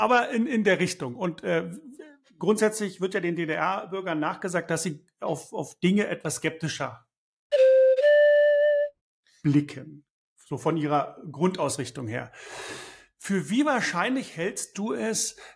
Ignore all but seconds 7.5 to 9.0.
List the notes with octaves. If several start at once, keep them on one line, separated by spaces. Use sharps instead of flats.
D5
C5
C5
D5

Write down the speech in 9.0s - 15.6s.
blicken so von ihrer Grundausrichtung her. Für wie wahrscheinlich hältst du es,